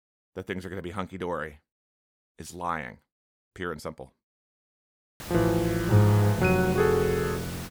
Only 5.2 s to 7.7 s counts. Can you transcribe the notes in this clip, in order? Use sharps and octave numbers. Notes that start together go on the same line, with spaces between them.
A1 E3 F3
G#2
F1 F#3 F#6 D#7
F#4 G#4 A4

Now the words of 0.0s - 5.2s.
that things are going to be hunky dory is lying, pure and simple.